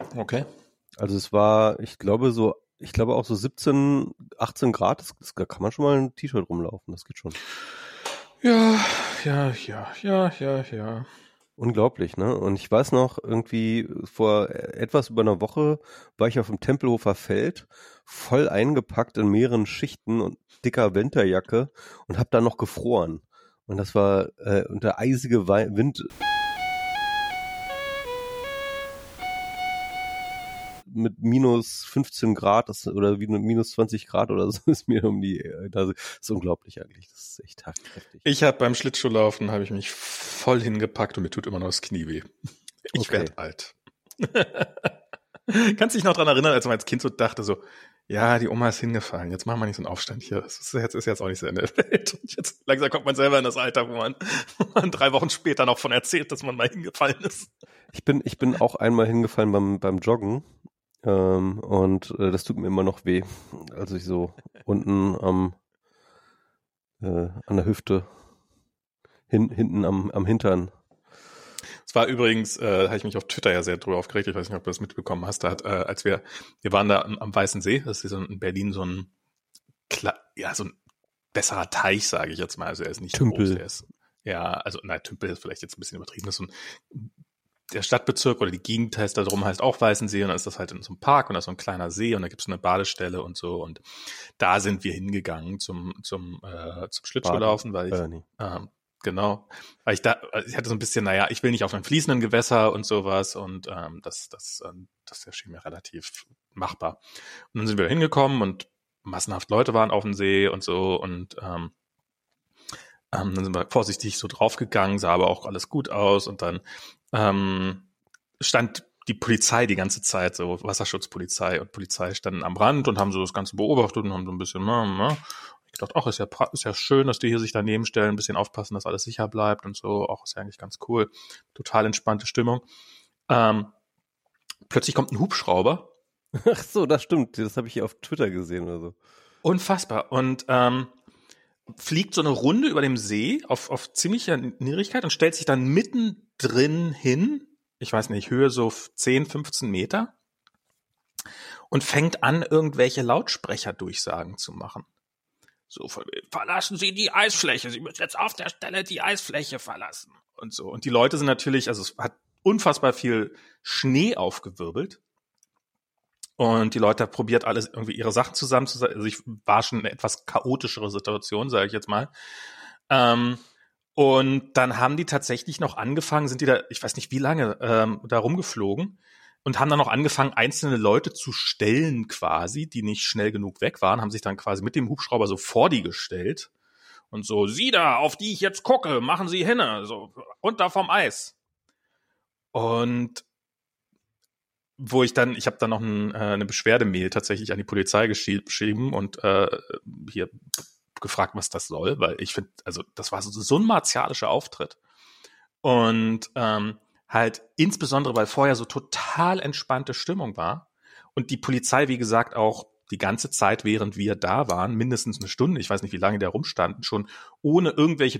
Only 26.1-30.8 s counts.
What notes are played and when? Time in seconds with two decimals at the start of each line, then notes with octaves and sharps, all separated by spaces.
26.21 G#5
26.59 F#5
26.96 G#5
27.33 F#5
27.70 C#5
28.08 B4
28.44 C#5
29.20 F#5
29.57 F#5
29.93 F#5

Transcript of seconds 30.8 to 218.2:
mit minus 15 Grad das, oder wie minus 20 Grad oder so ist mir um die äh. Das ist unglaublich eigentlich. Das ist echt heftig. Ich habe beim Schlittschuhlaufen habe ich mich voll hingepackt und mir tut immer noch das Knie weh. Ich Okay. werd alt. Kannst dich noch dran erinnern, als man als Kind so dachte, so, ja, die Oma ist hingefallen, jetzt machen wir nicht so einen Aufstand hier. Das ist jetzt, ist jetzt auch nicht so in der Welt. Und jetzt langsam kommt man selber in das Alter, wo man, wo man drei Wochen später noch von erzählt, dass man mal hingefallen ist. Ich bin, ich bin auch einmal hingefallen beim, beim Joggen. Ähm, und äh, das tut mir immer noch weh. Also ich so unten am äh, an der Hüfte, hin, hinten am, am Hintern. Es war übrigens, äh, habe ich mich auf Twitter ja sehr drüber aufgeregt, ich weiß nicht, ob du das mitbekommen hast, da hat, äh, als wir, wir waren da am, am Weißen See, das ist so in Berlin so ein, Kla ja, so ein besserer Teich, sage ich jetzt mal, also er ist nicht Tümpel. groß, der ist, ja, also, nein, Tümpel ist vielleicht jetzt ein bisschen übertrieben, das ist so ein, der Stadtbezirk oder die Gegend heißt da drum heißt auch Weißensee und dann ist das halt in so einem Park und da ist so ein kleiner See und da gibt es eine Badestelle und so und da sind wir hingegangen zum zum äh, zum Schlittschuhlaufen, weil ich Äh, ähm, genau. Weil ich da, ich hatte so ein bisschen, naja, ich will nicht auf einem fließenden Gewässer und sowas und ähm, das, das, ähm, das erschien mir relativ machbar. Und dann sind wir hingekommen und massenhaft Leute waren auf dem See und so und ähm, ähm, dann sind wir vorsichtig so draufgegangen, sah aber auch alles gut aus und dann ähm, stand die Polizei die ganze Zeit, so Wasserschutzpolizei und Polizei standen am Rand und haben so das Ganze beobachtet und haben so ein bisschen, na, na. Ich dachte, ach, ist ja, ist ja schön, dass die hier sich daneben stellen, ein bisschen aufpassen, dass alles sicher bleibt und so, auch ist ja eigentlich ganz cool. Total entspannte Stimmung. Ähm, plötzlich kommt ein Hubschrauber Ach so, das stimmt. Das habe ich hier auf Twitter gesehen oder so. Unfassbar. Und ähm, fliegt so eine Runde über dem See auf, auf ziemlicher Niedrigkeit und stellt sich dann mittendrin hin. Ich weiß nicht, Höhe so 10, 15 Meter. und fängt an, irgendwelche Lautsprecherdurchsagen zu machen. So, verlassen Sie die Eisfläche. Sie müssen jetzt auf der Stelle die Eisfläche verlassen. Und so. Und die Leute sind natürlich, also es hat unfassbar viel Schnee aufgewirbelt. Und die Leute haben probiert, alles irgendwie ihre Sachen zusammenzusetzen. Also ich war schon eine etwas chaotischere Situation, sage ich jetzt mal. Ähm, und dann haben die tatsächlich noch angefangen, sind die da, ich weiß nicht wie lange, ähm, da rumgeflogen und haben dann noch angefangen, einzelne Leute zu stellen quasi, die nicht schnell genug weg waren, haben sich dann quasi mit dem Hubschrauber so vor die gestellt und so, Sie da, auf die ich jetzt gucke, machen Sie hin, so runter vom Eis. Und wo ich dann, ich habe dann noch ein, äh, eine Beschwerdemail tatsächlich an die Polizei geschrieben und äh, hier gefragt, was das soll, weil ich finde, also das war so, so ein martialischer Auftritt. Und ähm, halt insbesondere, weil vorher so total entspannte Stimmung war und die Polizei, wie gesagt, auch die ganze Zeit, während wir da waren, mindestens eine Stunde, ich weiß nicht, wie lange die da rumstanden, schon ohne irgendwelche